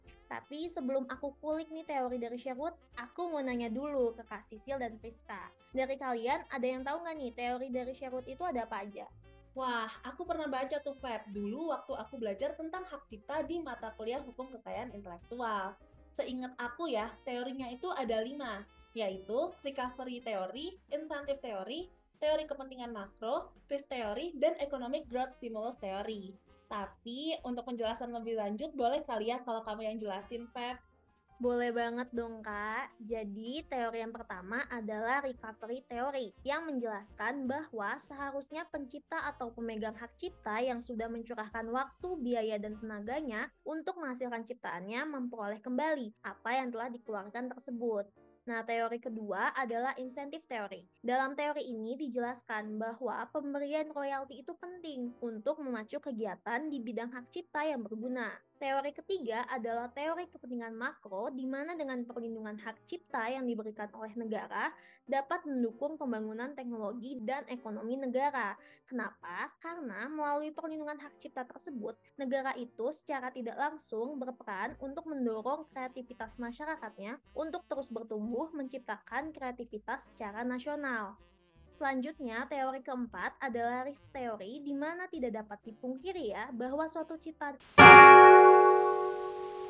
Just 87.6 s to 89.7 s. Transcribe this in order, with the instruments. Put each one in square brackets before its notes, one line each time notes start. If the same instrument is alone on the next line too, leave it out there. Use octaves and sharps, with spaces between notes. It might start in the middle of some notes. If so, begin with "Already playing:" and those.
[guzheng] F#4 G#4 A#4 D5